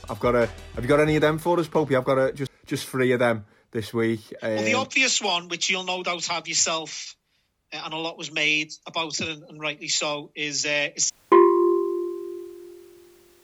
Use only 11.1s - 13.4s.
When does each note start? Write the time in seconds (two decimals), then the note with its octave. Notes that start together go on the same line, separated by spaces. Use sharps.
11.32 F4 G4 C6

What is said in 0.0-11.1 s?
I've got a. Have you got any of them for us, Popey? I've got a, just just three of them this week. well, the Um, obvious one, which you'll no doubt have yourself, uh, and a lot was made about it, and, and rightly so, is uh, is